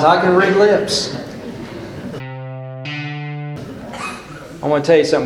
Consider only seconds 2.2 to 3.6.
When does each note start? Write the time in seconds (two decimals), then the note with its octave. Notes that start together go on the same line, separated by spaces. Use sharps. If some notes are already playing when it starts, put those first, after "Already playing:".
Already playing: C3
2.85 D3